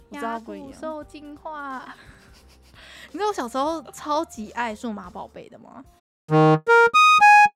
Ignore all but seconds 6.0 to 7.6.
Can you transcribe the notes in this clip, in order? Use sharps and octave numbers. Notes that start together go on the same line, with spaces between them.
D#3
A#4
D#6
G#5